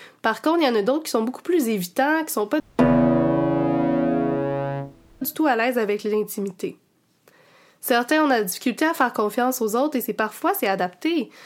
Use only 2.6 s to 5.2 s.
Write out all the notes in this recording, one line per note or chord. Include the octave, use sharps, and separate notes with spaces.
G#1 E2 C#3 B3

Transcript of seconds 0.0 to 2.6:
Par contre, il y en a d'autres qui sont beaucoup plus évitants, qui sont pas